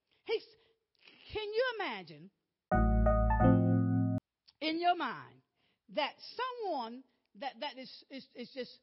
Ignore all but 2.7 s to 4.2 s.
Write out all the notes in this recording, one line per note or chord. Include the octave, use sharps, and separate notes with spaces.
A1 A2 F#3 D#5 F#5
D#5 F#5
A5
A2 F3 C4 D#5 F#5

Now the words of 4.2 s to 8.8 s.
in your mind that someone that that is is, is just